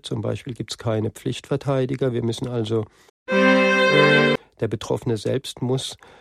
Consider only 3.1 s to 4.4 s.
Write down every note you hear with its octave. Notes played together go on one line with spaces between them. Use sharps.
G3 C4 C5
D3 G3 A#3